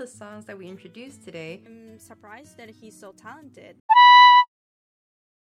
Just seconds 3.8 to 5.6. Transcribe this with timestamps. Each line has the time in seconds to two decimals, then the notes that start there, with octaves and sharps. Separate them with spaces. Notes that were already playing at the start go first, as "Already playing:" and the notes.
3.90 A5
3.95 B5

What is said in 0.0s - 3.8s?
the songs that we introduced today, I'm surprised that he's so talented.